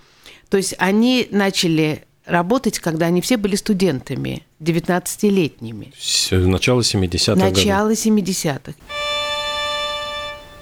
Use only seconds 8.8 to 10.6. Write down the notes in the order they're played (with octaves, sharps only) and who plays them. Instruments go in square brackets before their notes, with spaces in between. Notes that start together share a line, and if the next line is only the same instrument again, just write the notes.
[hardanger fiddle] D5 A5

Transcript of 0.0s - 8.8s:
То есть они начали работать, когда они все были студентами, 19-летними. Начало 70-х Начало 70-х.